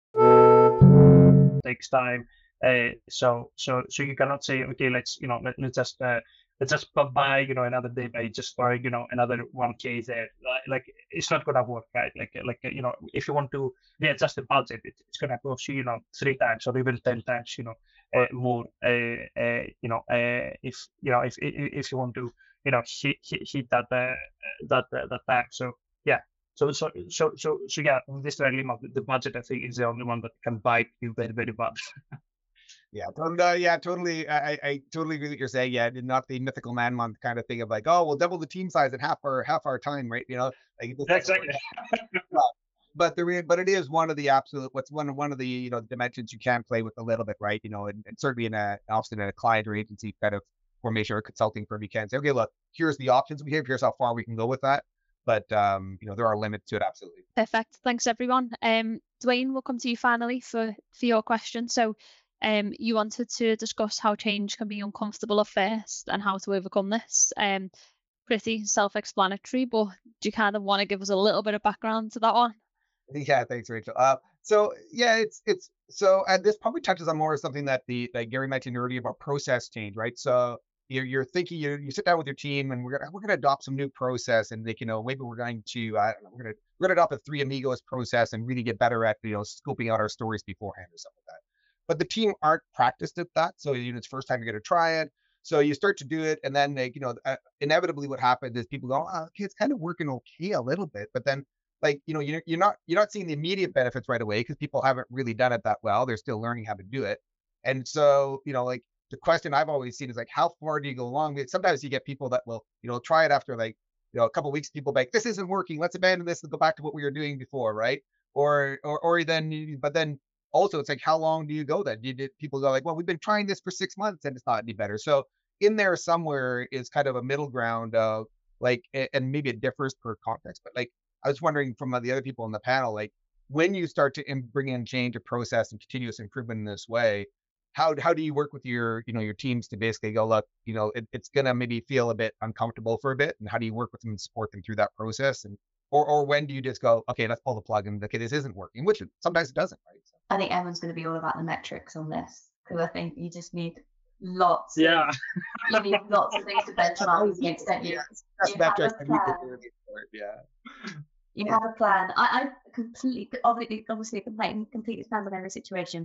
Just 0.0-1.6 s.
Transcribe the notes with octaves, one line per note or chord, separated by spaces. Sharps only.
B2 A4
F2 C#3 F#3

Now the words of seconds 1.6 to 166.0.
takes time. Uh, so so so you cannot say, okay, let's you know, let, let's just uh, let's just buy, you know, another day by just buying, you know, another one k there. Like, it's not gonna work, right? Like like you know, if you want to readjust the budget, it, it's gonna cost you, you know, three times or even ten times, you know, uh, more. Uh, uh, you know, uh, if you know if if you want to, you know, hit hit, hit that uh, that uh, that tag. So yeah. So so so so so yeah, this dilemma, the budget I think is the only one that can bite you very very bad. Yeah, uh, yeah, totally. I, I totally agree with what you're saying. Yeah, not the mythical man month kind of thing of like, oh, we'll double the team size in half our half our time, right? You know, like exactly. but the but it is one of the absolute what's one one of the you know dimensions you can play with a little bit, right? You know, and, and certainly in a often in a client or agency kind of formation or consulting firm, you can say, okay, look, here's the options we have, here's how far we can go with that. But um, you know, there are limits to it, absolutely. Perfect. Thanks everyone. Um, Dwayne, we'll come to you finally for for your question. So, um, you wanted to discuss how change can be uncomfortable at first and how to overcome this. Um, pretty self-explanatory, but do you kind of want to give us a little bit of background to that one? Yeah, thanks, Rachel. Uh, so yeah, it's it's so and this probably touches on more of something that the that Gary mentioned earlier about process change, right? So you're, you're thinking you you sit down with your team and we're gonna we're gonna adopt some new process and like you know maybe we're going to I don't know we're gonna we're gonna adopt a three amigos process and really get better at you know scoping out our stories beforehand or something like that. But the team aren't practiced at that, so you know it's first time you're gonna try it. So you start to do it, and then like you know uh, inevitably what happens is people go, oh, okay, it's kind of working okay a little bit, but then like you know you're, you're not you're not seeing the immediate benefits right away because people haven't really done it that well. They're still learning how to do it, and so you know like the question I've always seen is like, how far do you go along? Sometimes you get people that will, you know, try it after like, you know, a couple weeks. People like, this isn't working. Let's abandon this and go back to what we were doing before, right? Or, or, or then, but then also it's like, how long do you go then? You people go like, well, we've been trying this for six months and it's not any better. So in there somewhere is kind of a middle ground of like, and maybe it differs per context, but like, I was wondering from the other people in the panel, like when you start to bring in change, a process, and continuous improvement in this way, how how do you work with your you know your teams to basically go look you know it, it's gonna maybe feel a bit uncomfortable for a bit and how do you work with them and support them through that process? And or or when do you just go okay let's pull the plug and okay this isn't working which sometimes it doesn't right? So. i think everyone's going to be all about the metrics on this because i think you just need lots yeah. of, you need lots of things to benchmark against don't you, you metrics yeah you have a plan. I, I completely, obviously, obviously, completely, completely depends on every situation.